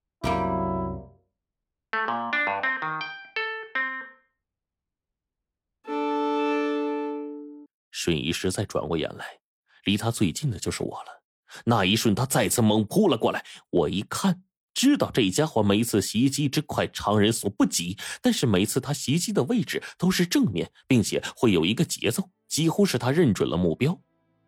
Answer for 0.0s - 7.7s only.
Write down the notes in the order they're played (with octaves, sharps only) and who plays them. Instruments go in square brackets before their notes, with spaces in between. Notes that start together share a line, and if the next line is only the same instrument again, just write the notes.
[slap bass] C2 F#2 C4 [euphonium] F#3 [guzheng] G3 A#3 G4 [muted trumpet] E4
[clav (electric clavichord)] A3
A#2
D4
G2
C4
D#3
G5
A4
C4
[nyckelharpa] D4 A4